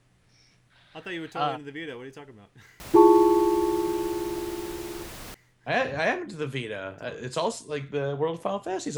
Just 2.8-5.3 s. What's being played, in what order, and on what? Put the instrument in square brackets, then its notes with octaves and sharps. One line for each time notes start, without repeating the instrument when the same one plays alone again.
[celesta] E4 F4 G#4 A5 C#6